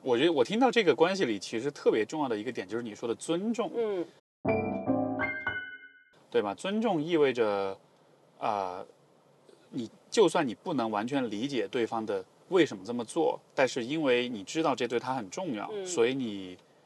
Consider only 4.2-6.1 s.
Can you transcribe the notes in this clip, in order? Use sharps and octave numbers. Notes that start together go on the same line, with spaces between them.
G1 C2 A3 E5 D7
A1 C4 D4
F#6 G6 C7
F#6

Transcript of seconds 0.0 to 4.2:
我觉得我听到这个关系里，其实特别重要的一个点就是你说的尊重，嗯，